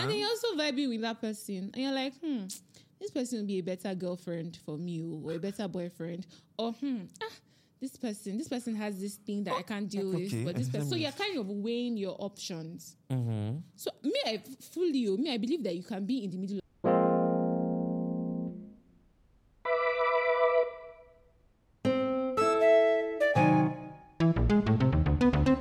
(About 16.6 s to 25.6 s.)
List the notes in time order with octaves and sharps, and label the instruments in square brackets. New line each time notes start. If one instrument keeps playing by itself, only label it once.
[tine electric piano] F3 G#3 A#3 C4 F4
[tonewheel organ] B4 E5 B5 D6
[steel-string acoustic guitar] C4
[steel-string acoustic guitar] E4 A4 [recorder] E6
[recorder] E5
D5
[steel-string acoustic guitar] C3 D#3 F#3 [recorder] G#5
[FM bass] E3
A#1
G#3
A2
C3
D#2
D2
B3
D2
C4